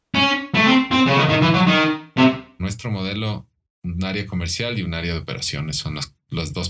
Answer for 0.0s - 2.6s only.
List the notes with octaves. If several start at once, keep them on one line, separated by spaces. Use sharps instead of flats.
C#4
A3
C4
C4
C#3
D#3
D#3
E3
F#3
D#3
C3